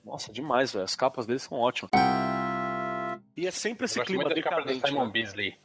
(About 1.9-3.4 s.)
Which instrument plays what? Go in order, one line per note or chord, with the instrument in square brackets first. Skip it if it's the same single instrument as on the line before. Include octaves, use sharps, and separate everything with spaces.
[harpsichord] C2 G5 [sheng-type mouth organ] F4 E5 [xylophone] F#5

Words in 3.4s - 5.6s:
E é sempre esse clima decadente. Do Simon né? Beasley.